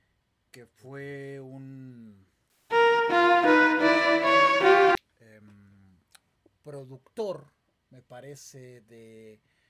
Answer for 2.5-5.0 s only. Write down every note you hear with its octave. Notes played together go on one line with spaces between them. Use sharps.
A#4
F4
D#4 B4
E4 D5
C#5
F4 G4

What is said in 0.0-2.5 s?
que fue un